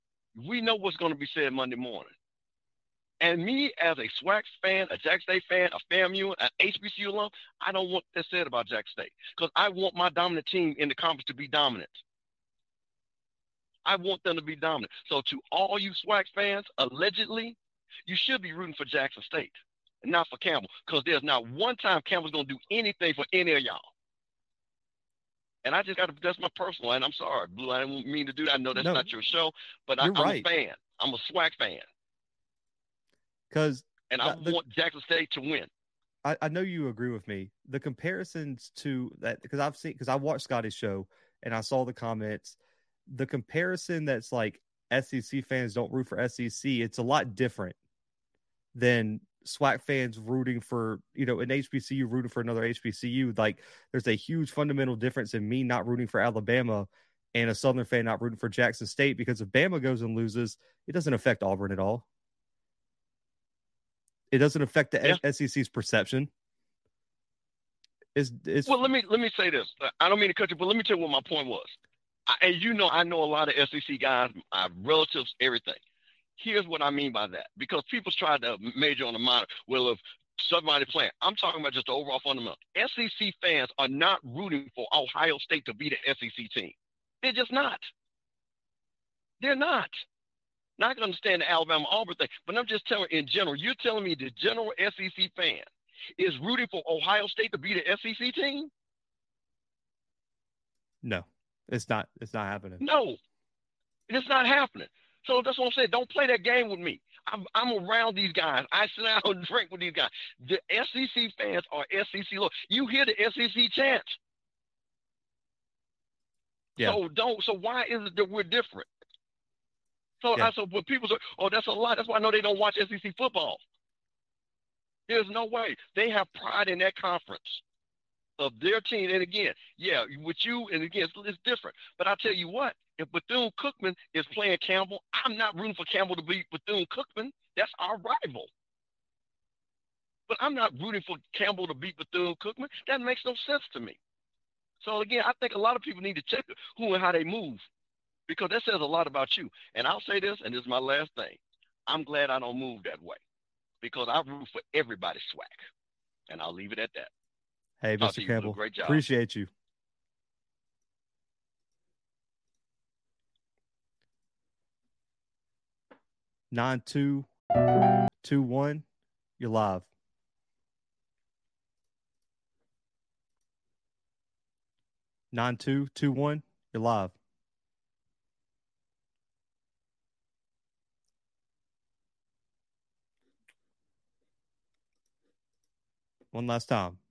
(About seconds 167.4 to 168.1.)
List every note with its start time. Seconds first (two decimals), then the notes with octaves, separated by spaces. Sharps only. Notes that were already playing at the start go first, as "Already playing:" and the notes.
167.50 F5
167.54 B2 D5 E5
167.68 E5 F#5
167.75 G3
167.82 F5 G5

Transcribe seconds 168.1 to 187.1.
two one, you're live. Nine two two one, you're live. One last time.